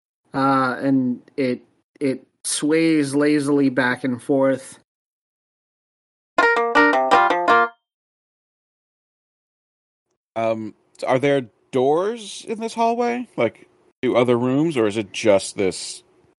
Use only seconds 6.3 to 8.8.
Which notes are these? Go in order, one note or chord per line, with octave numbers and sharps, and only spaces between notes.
F4
A#4
A#3
D4 A#4
C3
G3 C4 F4
F3
A#3 F4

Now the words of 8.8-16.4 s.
Um, are there doors in this hallway, like to other rooms, or is it just this